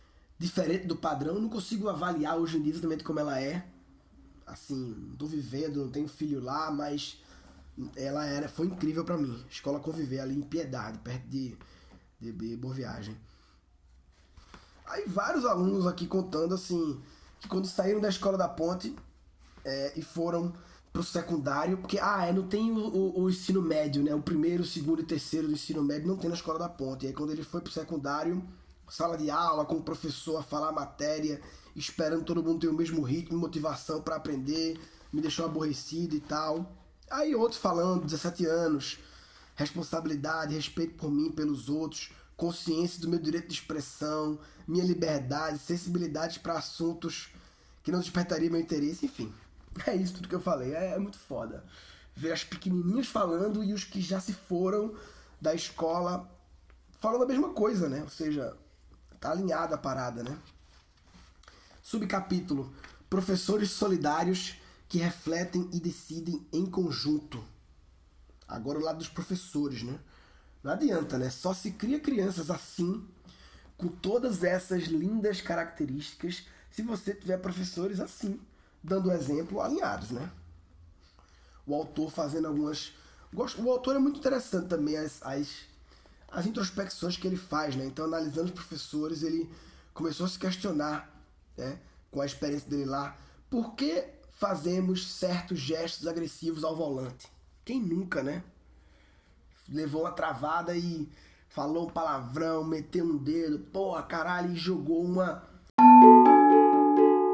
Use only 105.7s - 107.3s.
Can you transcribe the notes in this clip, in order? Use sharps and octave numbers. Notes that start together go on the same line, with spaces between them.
B3 A5
F#4 A4
D4 G#5
F#4 A4
D4
F#4 A4